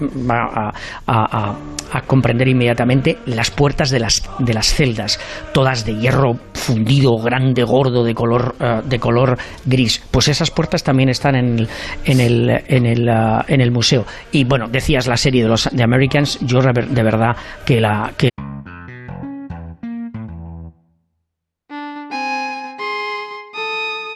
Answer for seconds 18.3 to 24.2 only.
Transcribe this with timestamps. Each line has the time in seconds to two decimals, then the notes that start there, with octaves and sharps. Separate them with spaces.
18.38 C#2
18.66 F2
18.88 B2
19.08 F1
19.23 C#4
19.50 E2
19.83 A#3
20.14 A2
20.28 E2
21.70 D4
22.11 C4 G#5
22.79 G#4 C6
23.54 A4 D#6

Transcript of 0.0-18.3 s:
va a, a- comprender inmediatamente, las puertas de las, de las celdas, todas de hierro fundido, grande, gordo, de color, eh, de color gris. Pues esas puertas también están en el, en el, en el, ah, en el museo. Y bueno, decías la serie de los de Americans, yo de verdad que la, que